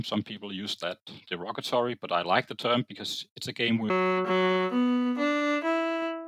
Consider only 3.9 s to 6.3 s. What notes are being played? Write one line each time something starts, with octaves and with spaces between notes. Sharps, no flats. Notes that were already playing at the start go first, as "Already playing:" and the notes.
Already playing: F#3
F#3
B3
D4
E4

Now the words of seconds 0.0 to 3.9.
Some people use that derogatory, but I like the term because it's a game where